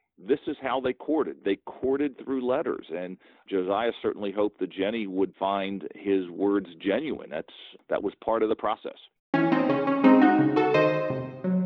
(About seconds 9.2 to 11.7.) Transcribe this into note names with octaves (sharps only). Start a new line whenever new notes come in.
E3 C#4
C4 D#4
C#3 C#4
C#4
G#3 C4 D#4
D#4 F#4
C#3
F#4 A4
D#3 C5 D#5
C3
F#3